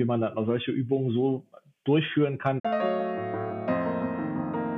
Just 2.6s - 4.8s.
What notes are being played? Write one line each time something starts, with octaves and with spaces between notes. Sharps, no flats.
A3 F5
D#5
F#3 C#5 F5
A3
A2
A2
A2
F2 C5 D#5
A#3
F2
D#3
F2
A#3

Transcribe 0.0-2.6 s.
wie man dann solche Übungen so durchführen kann,